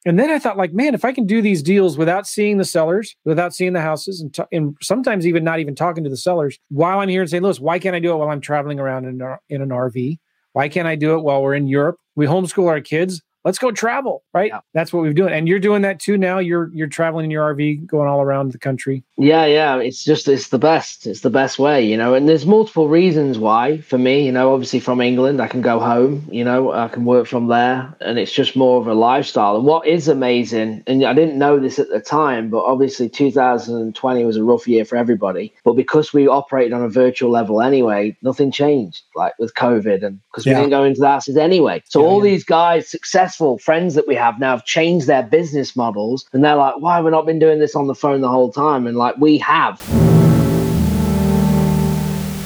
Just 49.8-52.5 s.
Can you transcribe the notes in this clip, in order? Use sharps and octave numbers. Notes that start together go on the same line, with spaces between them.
D#2 A#2 C#3 E3 A3
D#2 G3 A3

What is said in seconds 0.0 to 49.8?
And then I thought, like, man, if I can do these deals without seeing the sellers, without seeing the houses, and, t- and sometimes even not even talking to the sellers while I'm here in St. Louis, why can't I do it while I'm traveling around in, in an RV? Why can't I do it while we're in Europe? We homeschool our kids let's go travel right? Yeah. that's what we've doing. And you're doing that too now? You're you're traveling in your rv going all around the country? Yeah yeah. It's just it's the best. It's the best way you know? And there's multiple reasons why for me you know? Obviously from england i can go home you know? I can work from there and it's just more of a lifestyle. And what is amazing and i didn't know this at the time but obviously 2020 was a rough year for everybody. But because we operated on a virtual level anyway nothing changed like with covid and because we didn't go into the houses anyway. So yeah, all yeah. these guys success successful friends that we have now have changed their business models and they're like, why have we not been doing this on the phone the whole time? And like, we have.